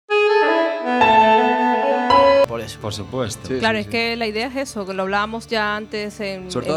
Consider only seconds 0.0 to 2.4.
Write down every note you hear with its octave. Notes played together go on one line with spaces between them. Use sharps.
G#4
A4
D4
E4
B3
A3 A5
A3
B3
B3
A3
C#4
B3
C#4 B5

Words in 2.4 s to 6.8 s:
por eso. Por supuesto. Sí. Claro, es que la idea es eso, que lo hablábamos ya antes en, Sobre todo